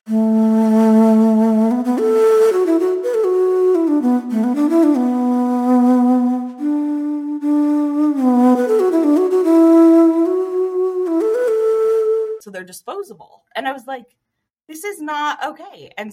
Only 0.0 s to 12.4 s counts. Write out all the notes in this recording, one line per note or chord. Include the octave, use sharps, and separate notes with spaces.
A3
B3
B3
A4
F#4
E4
F#4
B4
A4
F#4
E4
D4
B3
A3
B3
D4
E4
D4
B3
D4
D4
B3
B4
A4
F#4
E4
D4
F#4
F#4
E4
F#4
E4
A4
B4
A4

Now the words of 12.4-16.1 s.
so they're disposable. And I was like, this is not okay. And